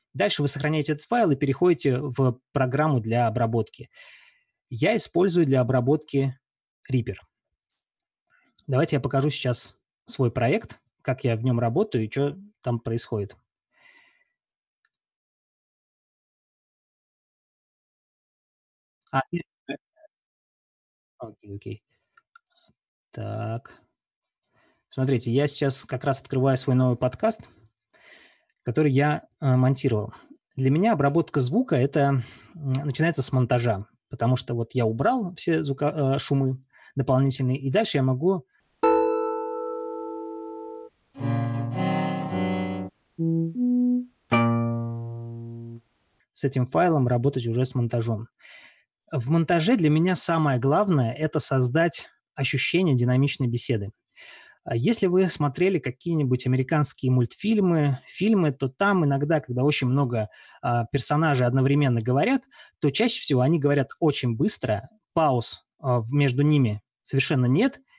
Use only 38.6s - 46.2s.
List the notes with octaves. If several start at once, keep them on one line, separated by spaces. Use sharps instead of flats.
E4 A4 B4 A5 E6
A#2 C#3
D#3 F#3 C4
G2 F#3
E3
B3
A#2 D5